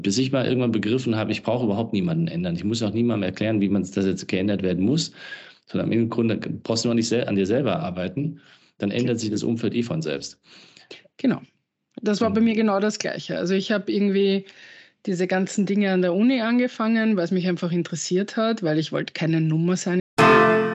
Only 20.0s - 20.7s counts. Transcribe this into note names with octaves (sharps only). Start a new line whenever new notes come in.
C3 F3 A3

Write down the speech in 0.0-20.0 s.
Bis ich mal irgendwann begriffen habe, ich brauche überhaupt niemanden ändern. Ich muss auch niemandem erklären, wie man das jetzt geändert werden muss, sondern im Grunde brauchst du noch nicht an dir selber arbeiten. Dann ändert sich das Umfeld eh von selbst. Genau. Das war bei mir genau das Gleiche. Also ich habe irgendwie diese ganzen Dinge an der Uni angefangen, weil es mich einfach interessiert hat, weil ich wollte keine Nummer sein.